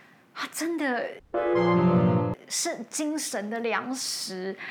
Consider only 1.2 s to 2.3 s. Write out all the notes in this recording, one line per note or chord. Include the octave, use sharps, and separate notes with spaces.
F4 G#4 A4 B4 D5
A#2 F3 C#5 C6
G2 C3 F#3
A#2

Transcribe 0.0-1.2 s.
啊，真的